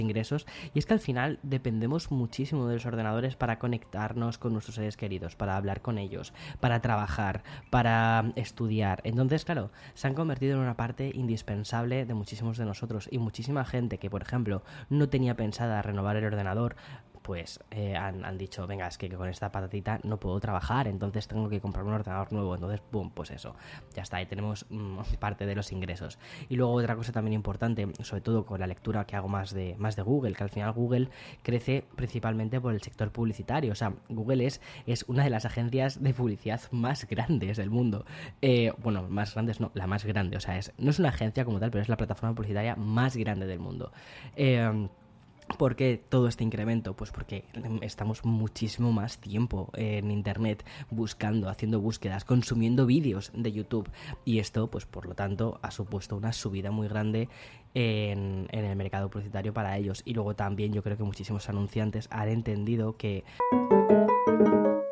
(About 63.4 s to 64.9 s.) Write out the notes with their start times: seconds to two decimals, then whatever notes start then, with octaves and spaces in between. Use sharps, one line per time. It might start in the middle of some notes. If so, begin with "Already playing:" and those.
Already playing: B4
63.52 B3 C#5
63.71 G3 A4
63.89 G#3 E5
64.08 B4
64.27 A3 D#4
64.40 G#3
64.46 D#4
64.52 G#3
64.65 C#5